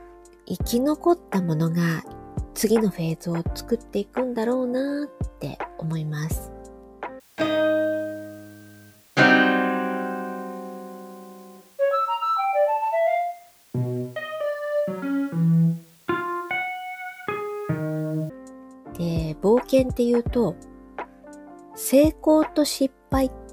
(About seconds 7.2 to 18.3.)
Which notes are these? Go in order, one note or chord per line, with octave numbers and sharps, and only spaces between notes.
G#2 D#4 D#5
F#3 G3 C4 D#4
C#5
E6
A#5
E6
G5
D5
A5
A5
E5
F5
B2
D#5
D5
F#3
C#4
E3
F4
F#5
G#4
D#3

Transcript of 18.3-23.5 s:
で、冒険っていうと成功と失敗っ